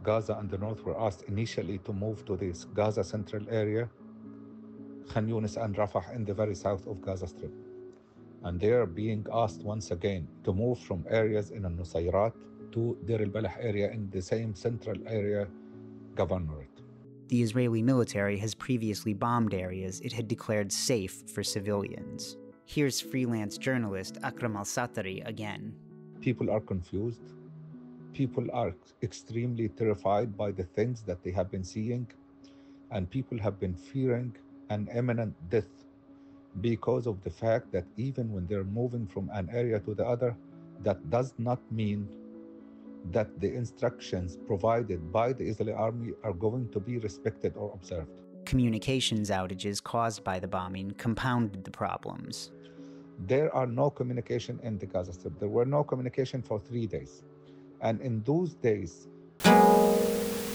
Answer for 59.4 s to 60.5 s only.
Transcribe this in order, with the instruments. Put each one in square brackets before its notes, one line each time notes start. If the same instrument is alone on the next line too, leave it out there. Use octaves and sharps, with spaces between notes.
[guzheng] F#3 G#3 A#3 B3